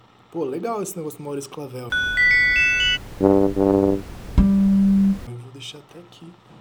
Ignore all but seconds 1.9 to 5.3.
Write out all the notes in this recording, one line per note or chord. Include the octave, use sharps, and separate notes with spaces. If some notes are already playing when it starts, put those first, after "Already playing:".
F#6
B6
C#7
E7
F#7
G2
G2
G3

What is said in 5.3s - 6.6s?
Vou deixar até aqui